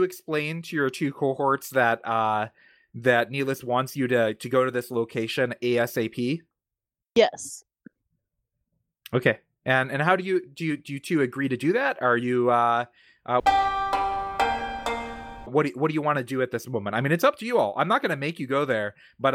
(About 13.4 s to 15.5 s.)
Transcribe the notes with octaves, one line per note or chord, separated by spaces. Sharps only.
G4 G5
G3
A#3 G5
A#3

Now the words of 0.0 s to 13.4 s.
explain to your two cohorts that uh that Neelis wants you to to go to this location ASAP? Yes. Okay. And and how do you do you do you two agree to do that? Are you uh uh,